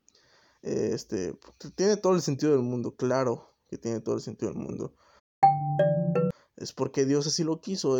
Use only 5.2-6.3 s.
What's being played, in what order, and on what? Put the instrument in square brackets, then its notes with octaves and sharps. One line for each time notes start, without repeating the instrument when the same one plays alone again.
[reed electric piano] D3 [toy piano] G5
[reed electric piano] D3
[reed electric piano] E3 [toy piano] D5
[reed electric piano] F3
[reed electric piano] F#3 [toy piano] B4